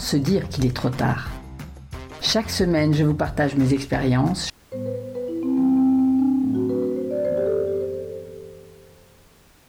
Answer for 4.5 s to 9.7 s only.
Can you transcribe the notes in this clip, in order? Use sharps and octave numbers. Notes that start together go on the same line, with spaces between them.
A2 G3 B3 C5
B4
B4
E4
C4
F#2 E3 G3 B3 C4
C4
C4
D4
A2 F#3 A3
F#4
B4
B4
C5
D5
F#2 E3 B3 C5
G4
A4
G4
C5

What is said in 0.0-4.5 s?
se dire qu'il est trop tard. Chaque semaine, je vous partage mes expériences,